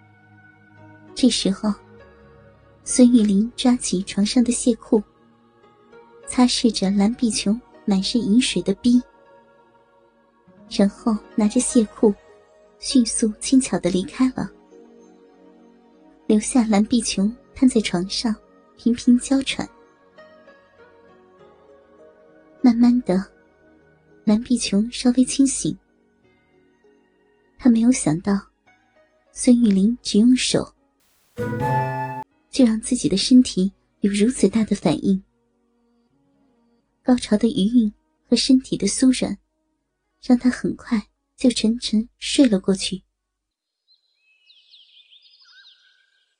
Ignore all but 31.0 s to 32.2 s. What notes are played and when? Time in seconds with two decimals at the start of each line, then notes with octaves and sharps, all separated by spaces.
31.38 A2 C3 B4
31.60 C3 A5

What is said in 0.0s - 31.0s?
这时候，孙玉玲抓起床上的亵裤，擦拭着蓝碧琼满是饮水的逼，然后拿着亵裤，迅速轻巧的离开了。留下蓝碧琼瘫在床上，频频娇喘。慢慢的，蓝碧琼稍微清醒。她没有想到，孙玉玲只用手，